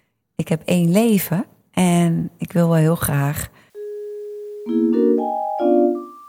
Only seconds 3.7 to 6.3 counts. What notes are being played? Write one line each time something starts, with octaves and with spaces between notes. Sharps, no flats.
G#4
A#3 B3 E4 G#4
A#3 C#4 D4 F#4 A4 A#4
D#5 G5 G#5
B3 C#4 D4 F4 D5 F5
D6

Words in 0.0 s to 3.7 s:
Ik heb één leven. En ik wil wel heel graag